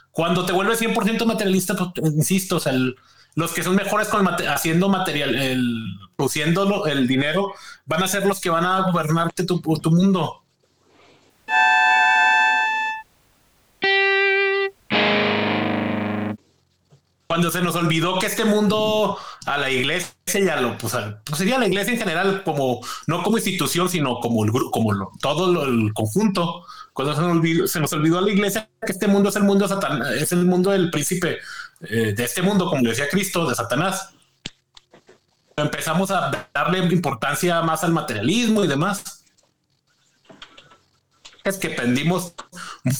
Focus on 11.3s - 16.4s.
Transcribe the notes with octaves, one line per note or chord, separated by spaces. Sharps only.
F#5 A5 B5 G6
G4
G#2 A#3 G#4 D#5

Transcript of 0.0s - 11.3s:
Cuando te vuelves 100% materialista, pues, insisto, los que son mejores con haciendo material, el, produciéndolo, el dinero, van a ser los que van a gobernarte tu, mundo